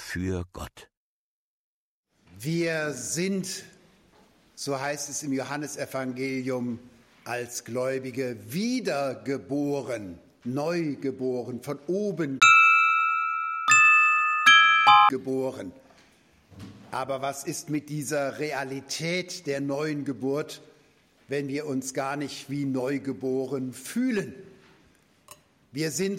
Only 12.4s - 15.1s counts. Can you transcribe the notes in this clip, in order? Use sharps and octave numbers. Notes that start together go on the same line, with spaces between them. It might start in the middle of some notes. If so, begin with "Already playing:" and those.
E6 F6 D7 E7
D#6 A6 E7
E6 G#6 D7 G7
G#5 C6 D#6